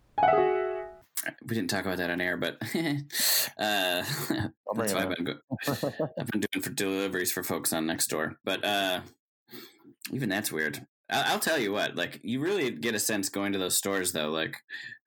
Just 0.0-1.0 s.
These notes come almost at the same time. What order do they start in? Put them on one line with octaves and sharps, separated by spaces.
G#5 F#5 E5 G#4 F#4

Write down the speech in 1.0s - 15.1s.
we didn't talk about that on air, but uh, that's what I've been, I've been doing for deliveries for folks on next door. But uh, even that's weird. I- I'll tell you what. Like, you really get a sense going to those stores, though. Like,